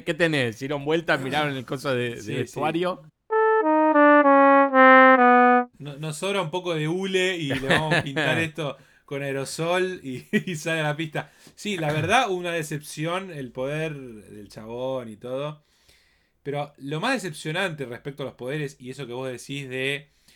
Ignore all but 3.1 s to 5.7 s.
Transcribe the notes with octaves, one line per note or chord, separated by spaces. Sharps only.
A4
D#4
D4
C#4
C4
B3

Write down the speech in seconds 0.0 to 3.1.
¿Qué tenés? ¿Dieron vueltas, miraron el coso de, Sí, vestuario?